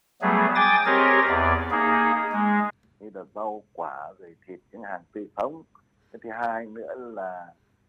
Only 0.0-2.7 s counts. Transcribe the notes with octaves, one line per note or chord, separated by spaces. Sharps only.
F#3 G3 A3 B3 G#4
G5 G#5 D6 D#6 A6
C4 G4 G#4 A#4 C#5 D#5
E2 D5
A#3 D#4 G#4
G#3